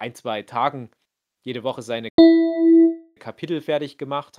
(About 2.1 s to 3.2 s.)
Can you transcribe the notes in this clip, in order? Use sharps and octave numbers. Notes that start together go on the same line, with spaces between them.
E4